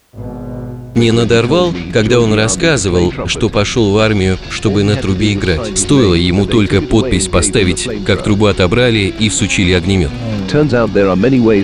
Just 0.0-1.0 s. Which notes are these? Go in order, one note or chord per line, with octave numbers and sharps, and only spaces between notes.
G#1 B2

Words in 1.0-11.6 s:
не надорвал, когда он рассказывал, что пошел в армию, чтобы на трубе играть. Стоило ему только подпись поставить, как трубу отобрали и всучили огнемет.